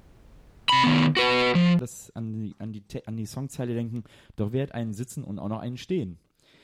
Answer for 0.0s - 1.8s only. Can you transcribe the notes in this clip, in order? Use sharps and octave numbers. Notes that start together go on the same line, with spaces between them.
C3 B5
D#3 B3
F#4 B4
F3